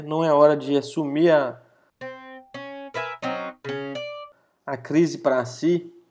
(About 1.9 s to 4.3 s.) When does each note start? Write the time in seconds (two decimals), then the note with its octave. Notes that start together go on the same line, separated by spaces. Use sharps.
2.01 C4
2.54 C#4
2.94 A#4 B4 E5 G#5
3.22 F#3 C4 C#4 D#4
3.65 C#3 C#4
3.95 D5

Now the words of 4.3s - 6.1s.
a crise para si